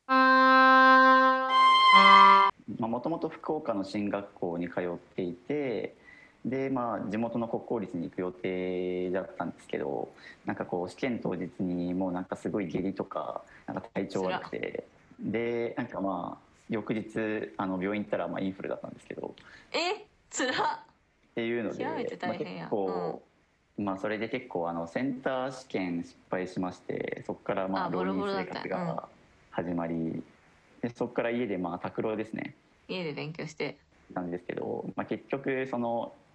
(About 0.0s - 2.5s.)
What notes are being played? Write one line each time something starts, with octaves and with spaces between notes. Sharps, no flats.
C4
C6
G3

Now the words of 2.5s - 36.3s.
もともと福岡の進学校に通っていてでまあ地元の国公立に行く予定だったんですけどなんかこう試験当日にもうなんかすごい下痢とかなんか体調悪くて。でなんかまあ翌日あの病院行ったらまあインフルだったんですけど。えつらっていうので、まあ、結構、うん、まあそれで結構あのセンター試験失敗しましてそこからまあ浪人生活が始まり、うん、でそこから家でまあ拓郎ですね。家で勉強して。なんですけど、まあ、結局その